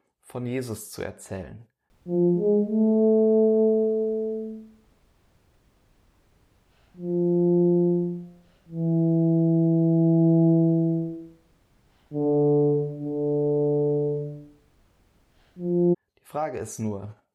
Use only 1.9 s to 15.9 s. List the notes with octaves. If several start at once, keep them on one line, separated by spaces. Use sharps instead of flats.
F3
G#3
A3
F3
E3
D3
D3
F3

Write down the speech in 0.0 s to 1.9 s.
von Jesus zu erzählen.